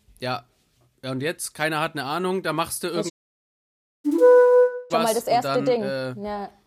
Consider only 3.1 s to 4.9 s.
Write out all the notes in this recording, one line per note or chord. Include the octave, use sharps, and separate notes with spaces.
D4
E4
B4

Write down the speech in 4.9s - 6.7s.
Das ist schon mal das erste dann, Ding. Äh, ja.